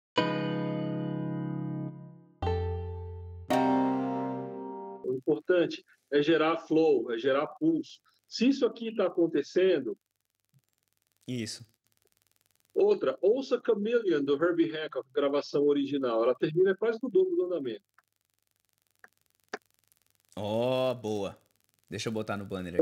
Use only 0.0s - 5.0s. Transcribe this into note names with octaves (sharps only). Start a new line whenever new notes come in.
C#3 F3 G#3 D#4 B4
F2 G4 A4
C3 G3 A#3 C4 F#4 D#5 F#5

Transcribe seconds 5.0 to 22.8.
O importante é gerar flow, é gerar pulso. Se isso aqui está acontecendo. Isso. Outra, ouça Chameleon do Herbie Hancock, gravação original. Ela termina quase no dobro do andamento. Ó, oh, boa. Deixa eu botar no banner aqui.